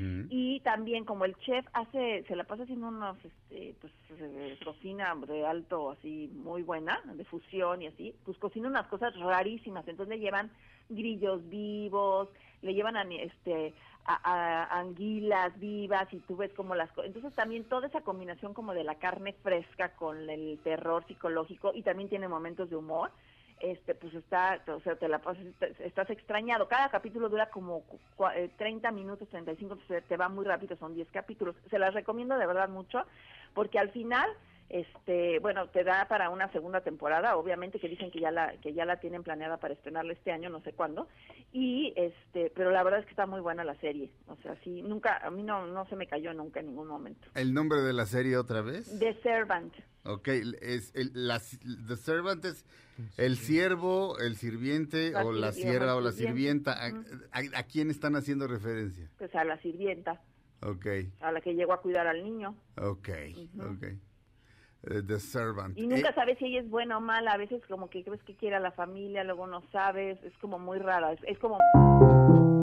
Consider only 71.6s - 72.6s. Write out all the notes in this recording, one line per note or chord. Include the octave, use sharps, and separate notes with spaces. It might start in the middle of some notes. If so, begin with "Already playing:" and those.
Already playing: F5
C#2
C3
E3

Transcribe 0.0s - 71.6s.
Y también como el chef hace, se la pasa haciendo unos, este, pues eh, cocina de alto así muy buena, de fusión y así, pues cocina unas cosas rarísimas. Entonces le llevan grillos vivos, le llevan a, este a, a- anguilas vivas y tú ves como las entonces también toda esa combinación como de la carne fresca con el terror psicológico y también tiene momentos de humor este pues está o sea te la pasas estás extrañado. Cada capítulo dura como cu- cua- eh, 30 minutos 35 entonces te va muy rápido son 10 capítulos. Se las recomiendo de verdad mucho porque al final este bueno te da para una segunda temporada obviamente que dicen que ya la que ya la tienen planeada para estrenarla este año no sé cuándo y este pero la verdad es que está muy buena la serie o sea sí nunca a mí no no se me cayó nunca en ningún momento ¿El nombre de la serie otra vez? The Servant Ok, es el, la, The Servant es el siervo, el sirviente La o la sierra o la sirvienta. sirvienta. ¿A, a- a quién están haciendo referencia? pues a la sirvienta Ok, a la que llegó a cuidar al niño ok, ok. Eh, the Servant. Y nunca Eh, sabes si ella es buena o mala, a veces como que crees que quiere a la familia, luego no sabes, es como muy rara, es, es como